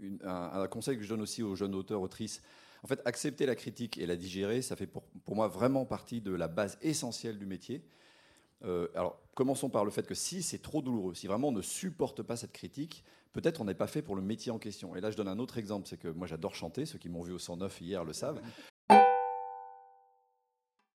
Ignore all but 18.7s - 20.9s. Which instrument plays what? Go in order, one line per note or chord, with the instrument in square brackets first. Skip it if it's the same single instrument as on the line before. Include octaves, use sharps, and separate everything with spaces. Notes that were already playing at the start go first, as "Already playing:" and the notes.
[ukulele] B4 G5 A5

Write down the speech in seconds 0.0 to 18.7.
un, conseil que je donne aussi aux jeunes auteurs, autrices, en fait, accepter la critique et la digérer, ça fait pour, moi vraiment partie de la base essentielle du métier. Euh, alors, commençons par le fait que si c'est trop douloureux, si vraiment on ne supporte pas cette critique, peut-être on n'est pas fait pour le métier en question. Et là, je donne un autre exemple, c'est que moi j'adore chanter, ceux qui m'ont vu au 109 hier le savent,